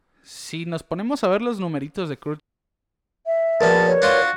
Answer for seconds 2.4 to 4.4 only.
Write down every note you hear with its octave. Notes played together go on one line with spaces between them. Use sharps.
E5
A#1 B2 C#4 A#4 B4 D5 A5
C#5
D4 F4 F#4 C5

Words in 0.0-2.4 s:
Si nos ponemos a ver los numeritos de Kurt